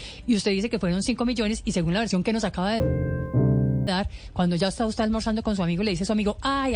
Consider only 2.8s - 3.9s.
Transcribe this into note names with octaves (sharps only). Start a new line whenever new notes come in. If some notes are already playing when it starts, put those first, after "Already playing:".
Already playing: F1 D#2 D3 C5
D2 C3 G3